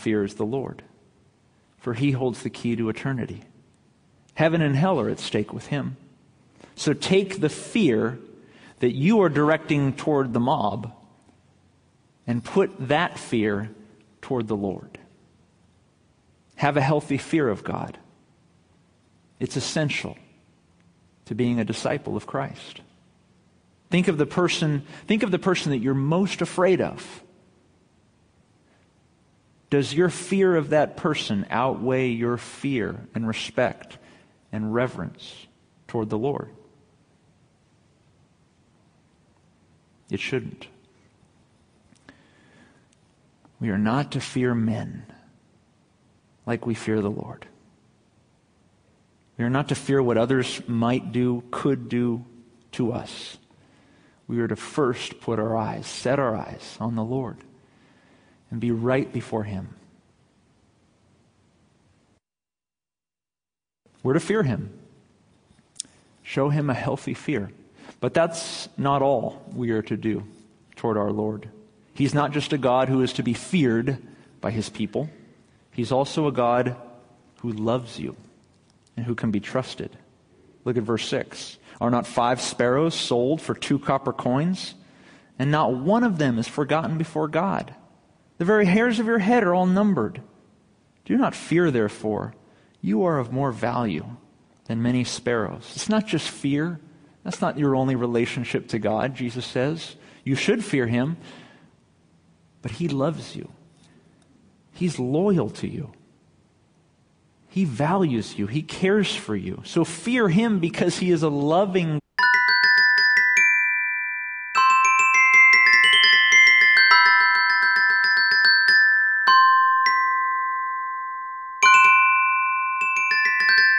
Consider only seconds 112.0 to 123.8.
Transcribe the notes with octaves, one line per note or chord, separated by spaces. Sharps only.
B5 F#6 A6
B6
G6
A6
A6
A6
B6
D7
C6 E6 G6 E7
E7
D7
E7
C7
C7
B6
A6
B6
F#7
G7
A6
B6
C7
B6
A6
G6
B5 E6 G6 B6
A6
G6
G6
A6
G6
A6
G6
A6
G6
A6
G6
A6
C6 G6
B6
C6 F#6 D7
E7
D7
E7
D7
A6
B6
A6
G6
A6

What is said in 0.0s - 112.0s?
fear is the Lord for he holds the key to eternity. Heaven and hell are at stake with him. So take the fear that you are directing toward the mob and put that fear toward the Lord. Have a healthy fear of God. It's essential to being a disciple of Christ. Think of the person, think of the person that you're most afraid of. Does your fear of that person outweigh your fear and respect and reverence toward the Lord? It shouldn't. We are not to fear men like we fear the Lord. We are not to fear what others might do, could do to us. We are to first put our eyes, set our eyes on the Lord and be right before Him. We're to fear Him, show Him a healthy fear. But that's not all we are to do toward our Lord. He's not just a God who is to be feared by His people, He's also a God who loves you and who can be trusted. Look at verse 6. Are not five sparrows sold for two copper coins? And not one of them is forgotten before God. The very hairs of your head are all numbered. Do not fear, therefore. You are of more value than many sparrows. It's not just fear. That's not your only relationship to God, Jesus says. You should fear Him, but He loves you. He's loyal to you. He values you. He cares for you. So fear Him because He is a loving